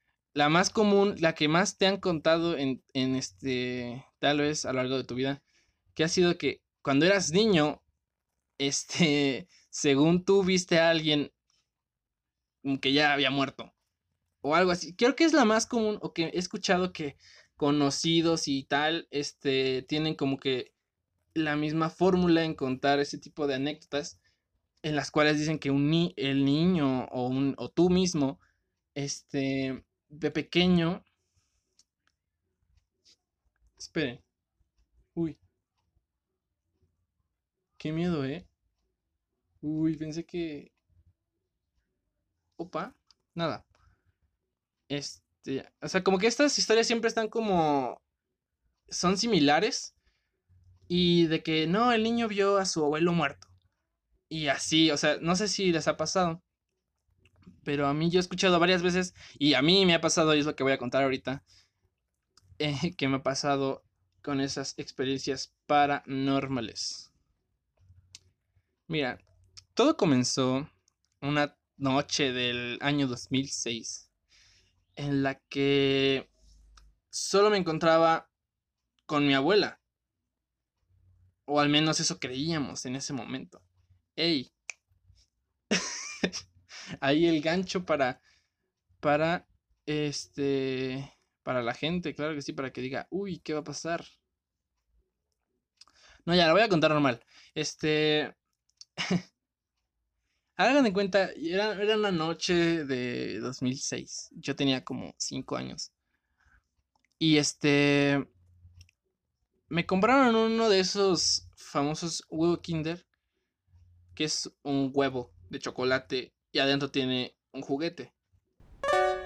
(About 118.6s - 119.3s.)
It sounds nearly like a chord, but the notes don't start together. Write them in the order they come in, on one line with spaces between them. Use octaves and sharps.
C#5 D5 F#4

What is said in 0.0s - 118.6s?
la más común, la que más te han contado en, este, tal vez a lo largo de tu vida, que ha sido que cuando eras niño, este, según tú viste a alguien que ya había muerto o algo así. Creo que es la más común o que he escuchado que conocidos y tal, este, tienen como que la misma fórmula en contar ese tipo de anécdotas en las cuales dicen que un el niño o, un, o tú mismo, este, de pequeño. Esperen. Uy. Qué miedo, ¿eh? Uy, pensé que... Opa. Nada. Este... O sea, como que estas historias siempre están como... Son similares. Y de que no, el niño vio a su abuelo muerto. Y así, o sea, no sé si les ha pasado. Pero a mí yo he escuchado varias veces y a mí me ha pasado, y es lo que voy a contar ahorita, eh, que me ha pasado con esas experiencias paranormales. Mira, todo comenzó una noche del año 2006 en la que solo me encontraba con mi abuela. O al menos eso creíamos en ese momento. ¡Ey! ahí el gancho para, para, este, para la gente, claro que sí, para que diga, uy, ¿qué va a pasar? No, ya, la voy a contar normal. Este, hagan de cuenta, era, era una noche de 2006, yo tenía como 5 años. Y este, me compraron uno de esos famosos huevo Kinder, que es un huevo de chocolate y adentro tiene un juguete.